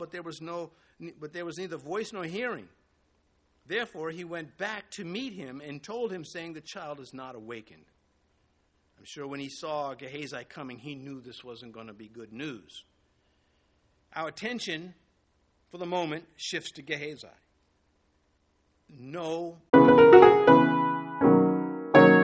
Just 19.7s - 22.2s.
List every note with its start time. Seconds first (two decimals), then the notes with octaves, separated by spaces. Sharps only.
19.73 C#3 E3 B3 B4
19.88 B4
19.98 A#4
20.13 F#4
20.22 G#4
20.47 C#3 E3 B3 B4
21.21 D#3 F#3 A#3 C#4
21.94 D#3 F#3 A#3 C#4 C#5